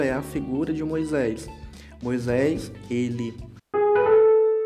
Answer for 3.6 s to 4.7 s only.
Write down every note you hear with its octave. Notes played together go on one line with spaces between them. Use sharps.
G#4
B4
A4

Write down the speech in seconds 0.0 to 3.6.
é a figura de Moisés. Moisés, ele